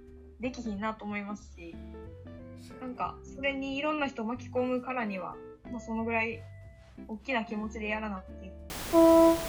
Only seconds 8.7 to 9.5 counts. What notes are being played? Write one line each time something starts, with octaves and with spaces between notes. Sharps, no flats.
E4